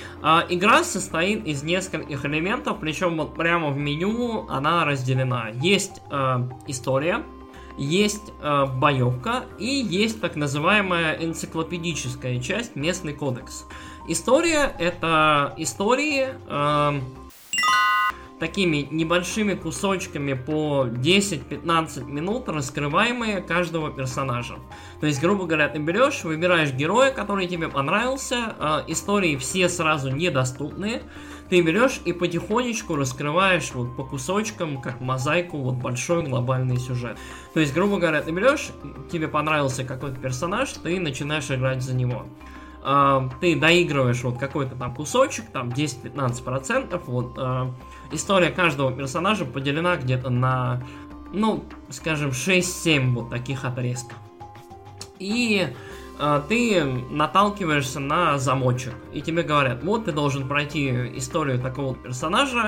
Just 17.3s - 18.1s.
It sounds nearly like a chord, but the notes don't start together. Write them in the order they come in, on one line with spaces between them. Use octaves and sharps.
F7 B6 D#6 C6 F#6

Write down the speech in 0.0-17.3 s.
А, игра состоит из нескольких элементов, причем вот прямо в меню она разделена. Есть а, история, есть э, боевка и есть так называемая энциклопедическая часть, местный кодекс. История это истории э,